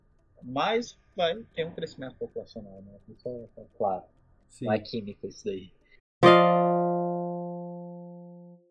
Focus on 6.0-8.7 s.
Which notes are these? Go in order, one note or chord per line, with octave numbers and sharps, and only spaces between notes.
F3 D5 D#5 F5